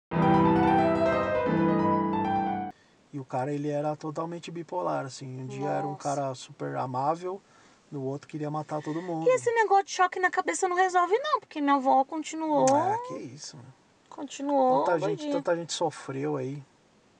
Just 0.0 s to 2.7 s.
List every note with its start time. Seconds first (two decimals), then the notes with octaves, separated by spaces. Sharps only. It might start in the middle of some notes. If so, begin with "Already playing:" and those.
0.11 E2 C3 E3 G3 B3
0.22 G5
0.34 B5
0.45 A5
0.56 F#5
0.63 A5
0.67 G5
0.78 E5
0.95 E5
1.06 C5
1.12 D#5
1.23 C5
1.35 B4
1.45 G2 E3 A3 A4
1.57 B4
1.68 D#5
1.79 B5
2.13 A5
2.25 G5
2.36 G5
2.46 F#5